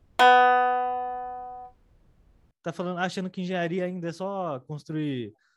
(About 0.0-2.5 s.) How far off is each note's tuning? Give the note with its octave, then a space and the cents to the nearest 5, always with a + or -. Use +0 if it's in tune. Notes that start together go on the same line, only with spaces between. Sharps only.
B3 +15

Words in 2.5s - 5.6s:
Está falando, achando que engenharia ainda é só construir